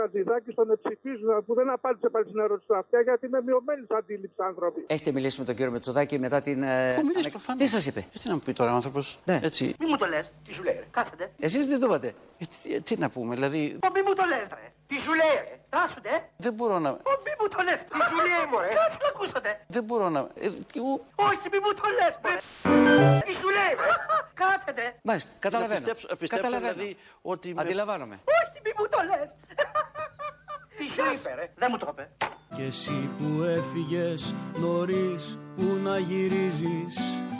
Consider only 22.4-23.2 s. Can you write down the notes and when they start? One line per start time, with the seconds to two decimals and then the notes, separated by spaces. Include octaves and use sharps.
22.65 F#2 B3 D4
22.86 D4 B4 G6
22.98 C#3 E5 G5